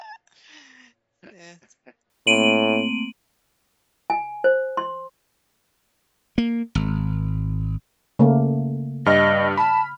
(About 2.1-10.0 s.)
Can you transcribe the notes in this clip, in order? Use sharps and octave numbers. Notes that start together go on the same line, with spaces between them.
A2 A3 A#3 C4 D7 D#7 F#7
G#5
C5
C6
A#3
G#1
C#3 A3 A#3
G2 G3 D#5 F6
A5 B5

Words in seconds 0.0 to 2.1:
É.